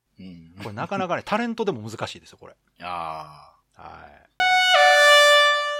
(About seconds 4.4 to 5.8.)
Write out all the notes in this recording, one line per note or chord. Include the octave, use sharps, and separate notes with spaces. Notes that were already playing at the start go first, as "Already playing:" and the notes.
Already playing: F#5
D5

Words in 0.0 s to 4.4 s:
うん。これなかなかね、 タレントでも難しいですよ、これ。あはい。